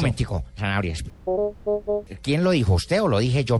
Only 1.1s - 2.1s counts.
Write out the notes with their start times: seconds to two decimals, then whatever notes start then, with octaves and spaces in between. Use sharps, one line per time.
1.27 F#3
1.37 G#3
1.67 G#3
1.88 G#3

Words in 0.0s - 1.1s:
momentico, Sanabria.